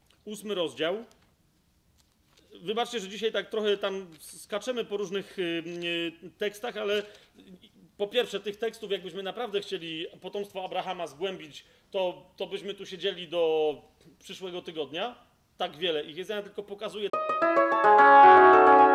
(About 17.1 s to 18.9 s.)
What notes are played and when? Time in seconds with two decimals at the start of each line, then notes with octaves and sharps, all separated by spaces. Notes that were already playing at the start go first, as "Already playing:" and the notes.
17.13 D#5
17.29 D#5
17.42 E4
17.56 C#5
17.72 A5
17.84 G#3
17.98 C#4
18.23 F#4
18.37 D#4
18.53 A4
18.67 C#4
18.78 G#5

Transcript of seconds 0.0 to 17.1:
ósmy rozdział. Wybaczcie, że dzisiaj tak trochę tam skaczemy po różnych yy, tekstach, ale po pierwsze, tych tekstów, jakbyśmy naprawdę chcieli potomstwo Abrahama zgłębić, to, to byśmy tu siedzieli do przyszłego tygodnia. Tak wiele ich jest. Ja tylko pokazuję